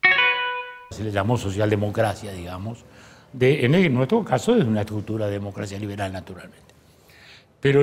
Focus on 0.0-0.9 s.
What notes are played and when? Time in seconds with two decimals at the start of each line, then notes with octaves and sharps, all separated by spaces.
0.05 F#4
0.11 C#5
0.18 B4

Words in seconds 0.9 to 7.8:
se le llamó socialdemocracia, digamos, de, en, nuestro caso es una estructura de democracia liberal naturalmente. Pero